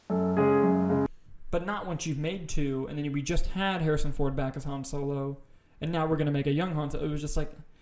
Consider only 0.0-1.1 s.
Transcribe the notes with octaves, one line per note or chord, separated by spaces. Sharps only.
F#2 A4
C#3 G#3 C#4 G#4
F#2
C#3 G#3